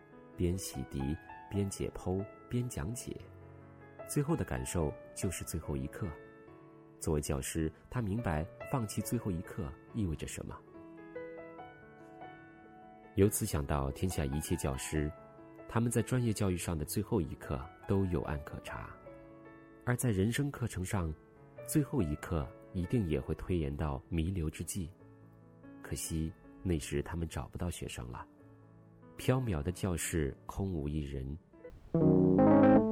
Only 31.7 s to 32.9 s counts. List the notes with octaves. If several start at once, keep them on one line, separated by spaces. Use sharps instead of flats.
E3
F#2 D#3
G#2 C4
D#4
C#4
C4
A3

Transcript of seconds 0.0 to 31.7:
边洗涤，边解剖，边讲解，最后的感受就是最后一课。作为教师，他明白放弃最后一课意味着什么。由此想到天下一切教师，他们在专业教育上的最后一课都有案可查，而在人生课程上，最后一课一定也会推延到弥留之际。可惜。那时他们找不到学生了，缥缈的教室空无一人，